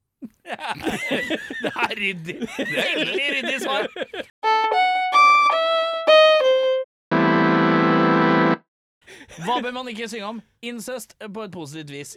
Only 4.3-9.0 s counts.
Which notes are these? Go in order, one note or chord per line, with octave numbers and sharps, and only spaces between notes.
A4
F#5
D6
E5
D#5
C5
E3 G3 A3 B3 C4 E4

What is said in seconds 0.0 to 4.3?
Det er ryddig. Veldig ryddig svar.